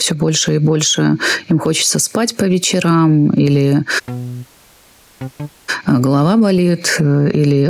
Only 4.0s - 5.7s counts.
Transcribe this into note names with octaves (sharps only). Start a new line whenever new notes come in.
B2
C3
D3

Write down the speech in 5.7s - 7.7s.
э, голова болит, э, или